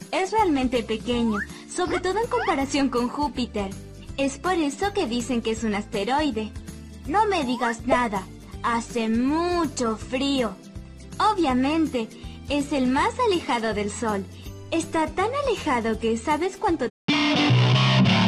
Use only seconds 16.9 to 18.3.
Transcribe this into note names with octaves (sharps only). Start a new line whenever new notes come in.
D4 D#5
B3 D4
B1
C2 D#5
A2 F#3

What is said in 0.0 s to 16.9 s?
es realmente pequeño, sobre todo en comparación con Júpiter. Es por eso que dicen que es un asteroide. No me digas nada, hace mucho frío. Obviamente, es el más alejado del Sol. Está tan alejado que ¿sabes cuánto